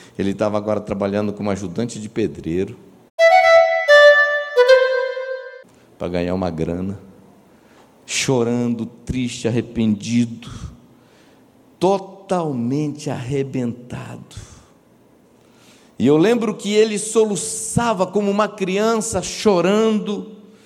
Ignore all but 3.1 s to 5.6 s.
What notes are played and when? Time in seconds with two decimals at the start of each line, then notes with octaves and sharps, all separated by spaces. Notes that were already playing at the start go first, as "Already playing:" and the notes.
3.19 E5
3.30 F#5
3.42 E5
3.88 D5
4.56 B4
4.68 C5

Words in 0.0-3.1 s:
Ele estava agora trabalhando como ajudante de pedreiro